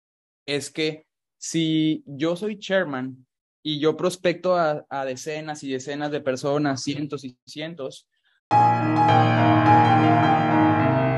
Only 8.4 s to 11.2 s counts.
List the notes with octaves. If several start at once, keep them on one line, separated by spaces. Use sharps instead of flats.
A#1 G#5
D#3
G#5
A#1 G5
G#2 F5
A#1 G#5
G5
D#3
F5
A#1 G5
G#2
C2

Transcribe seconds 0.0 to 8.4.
es que si yo soy chairman y yo prospecto a, decenas y decenas de personas, cientos y cientos,